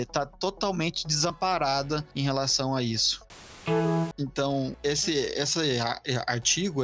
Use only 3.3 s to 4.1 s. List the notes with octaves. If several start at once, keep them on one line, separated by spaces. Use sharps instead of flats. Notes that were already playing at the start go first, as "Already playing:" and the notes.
E3 A4
G#4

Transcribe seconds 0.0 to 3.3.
tá totalmente desamparada em relação a isso.